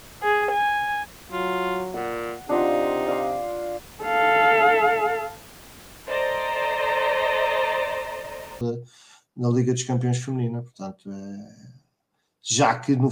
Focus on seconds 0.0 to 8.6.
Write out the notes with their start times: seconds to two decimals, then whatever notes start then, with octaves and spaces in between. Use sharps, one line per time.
0.23 G#4
0.53 G#5
1.31 F#3 F4
1.94 A#2 F#5
2.49 C3 D4 D#4 F4 F#5
3.06 D5 F5 D6
4.04 A4 F5
6.08 A4 C5 D5 D#5 A#5